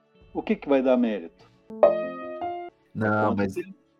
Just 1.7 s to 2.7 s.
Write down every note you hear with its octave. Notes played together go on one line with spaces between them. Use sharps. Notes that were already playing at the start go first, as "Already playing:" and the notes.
Already playing: A3
F3 D#5
C4
F4
F4 F5